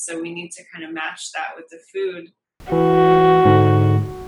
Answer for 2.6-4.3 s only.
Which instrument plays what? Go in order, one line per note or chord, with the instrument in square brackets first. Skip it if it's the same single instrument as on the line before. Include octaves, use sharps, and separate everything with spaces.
[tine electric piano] E3 [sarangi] F#4
[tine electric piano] G#2 D3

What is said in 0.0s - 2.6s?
so we need to kind of match that with the food.